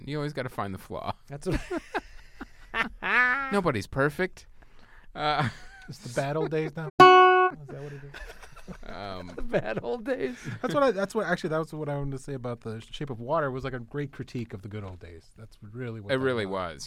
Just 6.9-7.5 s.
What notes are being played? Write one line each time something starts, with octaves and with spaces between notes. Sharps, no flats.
F#4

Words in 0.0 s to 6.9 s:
You always got to find the flaw. that's what. Nobody's perfect. Uh, It's the bad old days now.